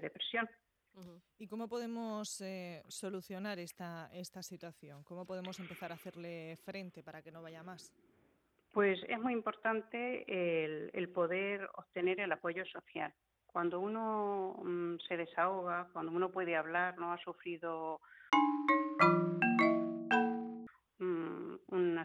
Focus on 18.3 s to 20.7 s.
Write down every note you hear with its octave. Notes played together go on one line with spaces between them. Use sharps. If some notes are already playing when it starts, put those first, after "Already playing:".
D4 D#4 G#5
D#4 C#5
E3 F#3 F4 B5
A#3
E4 D#5 E5
A#3 A4 F#5 B5